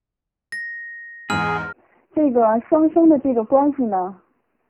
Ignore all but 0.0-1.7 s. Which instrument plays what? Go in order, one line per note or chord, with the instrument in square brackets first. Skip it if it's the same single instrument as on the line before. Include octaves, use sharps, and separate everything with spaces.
[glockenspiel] A#6
[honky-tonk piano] E2 G#2 [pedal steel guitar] G#4 [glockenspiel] F6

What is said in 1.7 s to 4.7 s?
这个相生的这个关系呢，